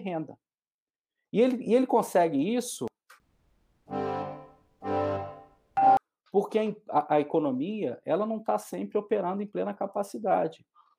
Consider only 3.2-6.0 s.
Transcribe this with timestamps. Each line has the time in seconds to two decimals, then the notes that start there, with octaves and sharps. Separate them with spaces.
3.88 G2 D3 G3 C4
4.83 G2 D3 G3 C4
5.77 C3 D#3 G#3 C#4 G5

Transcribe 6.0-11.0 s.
porque a, a economia ela não está sempre operando em plena capacidade.